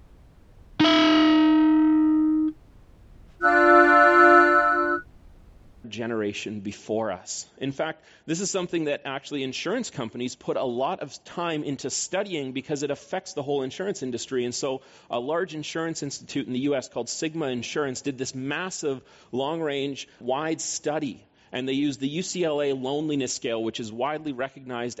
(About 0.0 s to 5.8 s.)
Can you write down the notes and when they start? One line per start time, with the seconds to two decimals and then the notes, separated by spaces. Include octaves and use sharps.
0.80 D#4 E5
3.42 D4 F4 E6 F#6